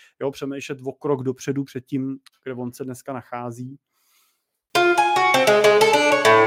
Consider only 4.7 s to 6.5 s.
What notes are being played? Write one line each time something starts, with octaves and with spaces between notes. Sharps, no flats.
F4
G#5
F#4
C4
G#3
G#3
A4
D4
C#5
A2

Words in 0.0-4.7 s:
jo, přemýšlet o krok dopředu před tím, kde on se dneska nachází.